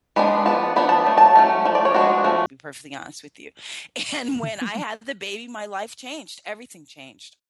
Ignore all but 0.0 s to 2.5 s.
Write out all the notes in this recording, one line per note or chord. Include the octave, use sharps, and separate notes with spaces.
G#3 B3 D4 B5
F3 B3 A5
F3 B3 D4 B5
A5
F#3 A3
A5
F#3 A3 C#4
F3 A3
D5
C#5
F3 G#3 B3 D4 F#4
F3 A3 C#4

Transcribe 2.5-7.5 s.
be perfectly honest with you. And when I had the baby, my life changed. Everything changed.